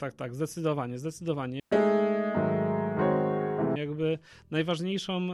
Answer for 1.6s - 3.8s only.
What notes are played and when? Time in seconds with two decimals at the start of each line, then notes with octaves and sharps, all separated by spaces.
1.72 G#3 A3 D#4 G#4
2.35 G#2 D#3 F#3 A3
2.96 D#3 G#3 C4 F#4 C#5
3.58 C3 E3 A3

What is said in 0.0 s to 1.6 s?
tak, tak, zdecydowanie, zdecydowanie.